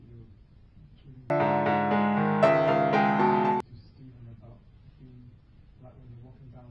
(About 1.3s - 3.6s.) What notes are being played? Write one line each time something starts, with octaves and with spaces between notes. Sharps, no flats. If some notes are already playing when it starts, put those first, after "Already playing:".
Already playing: D3 F3 E5
G#2
G#2
G#3
D#3
C#2 E5
C#2 F5
G#3 G5
B2 A5
A5